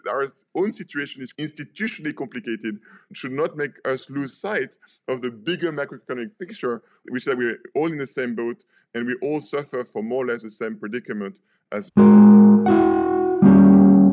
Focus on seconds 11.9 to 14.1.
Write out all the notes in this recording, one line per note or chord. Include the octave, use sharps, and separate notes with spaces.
G#3 F#4 A#4
E4 F#4 F#5
G3 A#3 C#4 G4